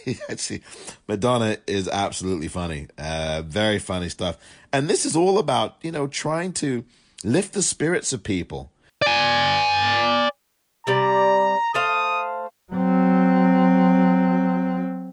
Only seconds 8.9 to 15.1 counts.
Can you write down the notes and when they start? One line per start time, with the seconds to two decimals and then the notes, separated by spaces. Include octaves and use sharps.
9.02 D5 G#5
10.87 C3 G3 D5 A#5
11.74 A3 C5 F5 D#6
12.73 F#3 C4